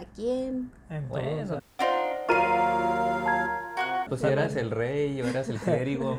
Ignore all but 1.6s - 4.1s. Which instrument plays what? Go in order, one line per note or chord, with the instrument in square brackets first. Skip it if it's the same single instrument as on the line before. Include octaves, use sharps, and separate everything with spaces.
[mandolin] D4 D#4 F4 [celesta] C5 D5 F#5
[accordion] D#2 F#3 F5 [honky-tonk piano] F4 A#4 D#7 [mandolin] C#5 C6
[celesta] A5 A#5 G#6
[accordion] C3 [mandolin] F#4 C#6 F#6